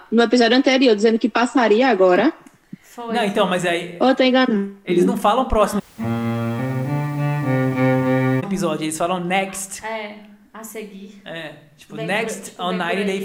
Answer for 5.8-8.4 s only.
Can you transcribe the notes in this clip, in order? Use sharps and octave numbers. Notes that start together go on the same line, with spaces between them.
A#2
C3
D3
D3
C3
C3
C3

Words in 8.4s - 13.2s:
episódio, eles falam next. É, a seguir. É, tipo, Vem next por- on vem por 90 Day.